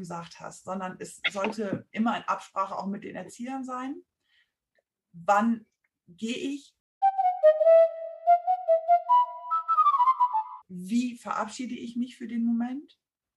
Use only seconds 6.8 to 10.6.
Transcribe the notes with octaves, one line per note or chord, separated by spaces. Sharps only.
G5
G5
F#5
D#5
D#5
E5
F5
F#5
E5
F5
B5
E6
E6
D#6
D6
C#6
B5
C6
B5
A5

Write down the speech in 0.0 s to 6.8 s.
gesagt hast, sondern es sollte immer in Absprache auch mit den Erziehern sein. Wann gehe ich?